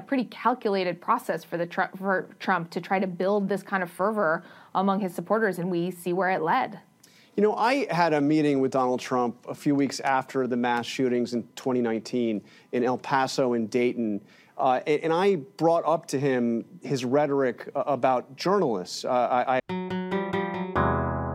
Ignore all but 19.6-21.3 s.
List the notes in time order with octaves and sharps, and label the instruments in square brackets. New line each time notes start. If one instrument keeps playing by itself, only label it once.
[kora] F#3
F#3
F3 G3
F3 G3
F#3
[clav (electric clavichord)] E2 C3 E3 G#3 [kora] F#3